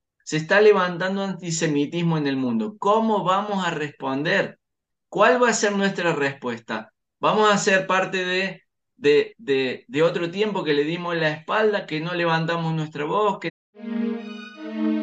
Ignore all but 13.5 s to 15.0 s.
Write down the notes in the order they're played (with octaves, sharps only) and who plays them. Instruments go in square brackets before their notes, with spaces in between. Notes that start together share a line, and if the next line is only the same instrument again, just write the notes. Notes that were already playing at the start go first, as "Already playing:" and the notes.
[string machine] G#3 A#3
D#6 F#6
A3 D#4